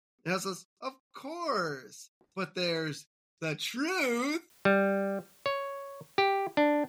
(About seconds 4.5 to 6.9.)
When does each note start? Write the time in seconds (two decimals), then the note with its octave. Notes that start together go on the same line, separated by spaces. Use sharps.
4.65 G3
5.46 C#5
6.18 G4
6.57 D4